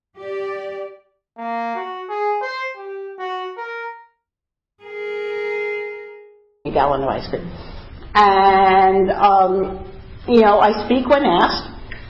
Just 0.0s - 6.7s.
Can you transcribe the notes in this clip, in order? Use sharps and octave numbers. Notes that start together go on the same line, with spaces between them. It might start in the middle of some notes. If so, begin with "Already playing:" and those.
G4 D5
A#3
F#4
G#4
C5
G4
F#4
A#4
G#4 A#4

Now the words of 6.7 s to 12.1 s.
a gallon of ice cream. And, um, you know, I speak when asked.